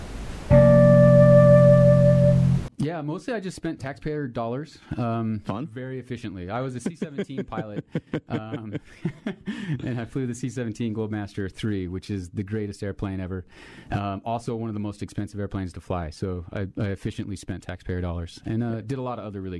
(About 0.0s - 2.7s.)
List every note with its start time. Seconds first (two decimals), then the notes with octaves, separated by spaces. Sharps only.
0.51 F1 A#3 D5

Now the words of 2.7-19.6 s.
Yeah, mostly I just spent taxpayer dollars. Um, Fun. Very efficiently. I was a C 17 pilot, um, and I flew the C 17 Globemaster 3, which is the greatest airplane ever. Um, also, one of the most expensive airplanes to fly. So I, I efficiently spent taxpayer dollars and uh, did a lot of other really